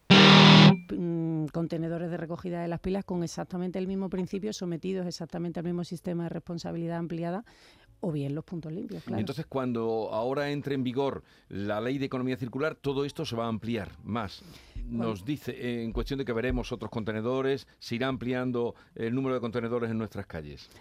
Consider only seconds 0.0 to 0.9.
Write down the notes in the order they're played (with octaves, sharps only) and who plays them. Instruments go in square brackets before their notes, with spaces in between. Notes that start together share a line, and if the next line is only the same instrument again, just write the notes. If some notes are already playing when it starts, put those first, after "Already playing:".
[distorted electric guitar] D#3 G3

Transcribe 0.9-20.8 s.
mm, contenedores de recogida de las pilas con exactamente el mismo principio, sometidos exactamente al mismo sistema de responsabilidad ampliada o bien los puntos limpios. Claro. Entonces, cuando ahora entre en vigor la ley de economía circular, todo esto se va a ampliar más. Nos dice, en cuestión de que veremos otros contenedores, se irá ampliando el número de contenedores en nuestras calles.